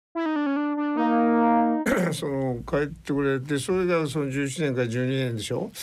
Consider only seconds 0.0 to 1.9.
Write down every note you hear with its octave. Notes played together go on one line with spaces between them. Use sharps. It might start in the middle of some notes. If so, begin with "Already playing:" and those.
E4
D#4
D4
C#4
D4
D4
A#3 D#4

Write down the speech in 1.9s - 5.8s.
その帰ってくれてそれがその11年から12年でしょ？